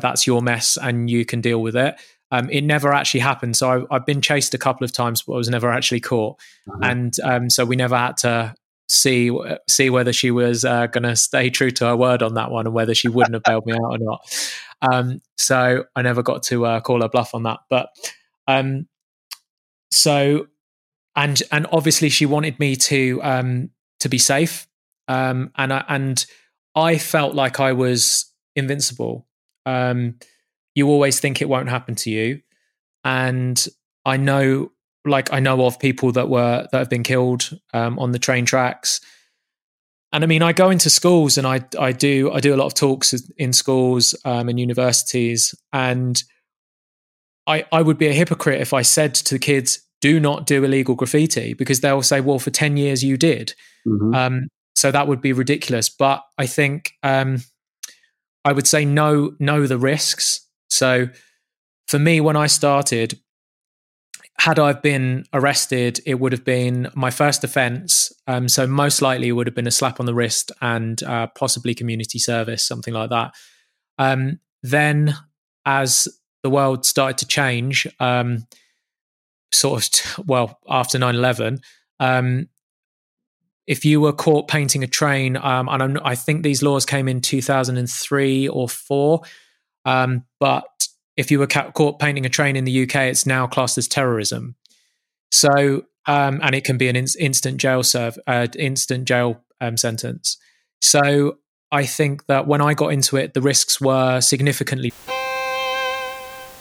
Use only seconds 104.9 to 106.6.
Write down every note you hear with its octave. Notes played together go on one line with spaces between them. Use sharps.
C5 G5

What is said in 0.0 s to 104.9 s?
that's your mess and you can deal with it. Um, it never actually happened. So I, have been chased a couple of times, but I was never actually caught. Uh-huh. And um, so we never had to see see whether she was uh, going to stay true to her word on that one and whether she wouldn't have bailed me out or not. Um, so I never got to uh, call her bluff on that. But um, so and and obviously she wanted me to um, to be safe. Um, and I, and I felt like I was invincible. Um, you always think it won't happen to you, and I know, like I know of people that were that have been killed um, on the train tracks. And I mean, I go into schools and I I do I do a lot of talks in schools um, and universities, and I I would be a hypocrite if I said to the kids, "Do not do illegal graffiti," because they'll say, "Well, for ten years you did." Mm-hmm. Um, so that would be ridiculous. But I think um, I would say know know the risks. So for me, when I started, had I been arrested, it would have been my first offence. Um, so most likely, it would have been a slap on the wrist and uh, possibly community service, something like that. Um, then, as the world started to change, um, sort of, well, after 9 11, um, if you were caught painting a train, um, and I'm, i think these laws came in 2003 or four, um, but if you were ca- caught painting a train in the UK, it's now classed as terrorism. So, um, and it can be an in- instant jail serve, uh, instant jail um, sentence. So, I think that when I got into it, the risks were significantly